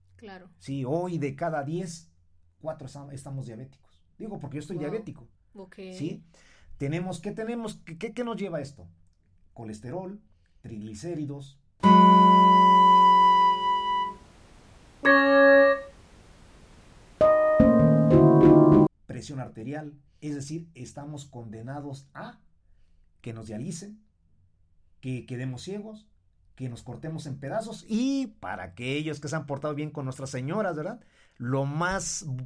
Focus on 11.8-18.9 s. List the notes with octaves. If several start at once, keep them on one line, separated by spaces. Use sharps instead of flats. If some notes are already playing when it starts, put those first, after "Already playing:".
F#3 G#3 B5
C#4 C#5 D6 G#6 A#6
D#5
A3 A#3 C#4 C5
D#3
D3 E4 F#4 C5
D#4 F4 G4
G#3 D#4 G4